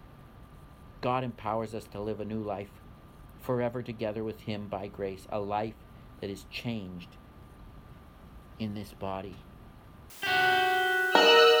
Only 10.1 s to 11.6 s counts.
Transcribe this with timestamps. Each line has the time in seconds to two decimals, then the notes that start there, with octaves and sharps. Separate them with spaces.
10.23 F#4 G4
11.15 A#4 D#5 E6 F#6